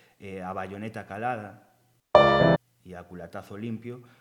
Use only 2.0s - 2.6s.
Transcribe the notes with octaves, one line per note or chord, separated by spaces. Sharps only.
C#2 D5
C3 E3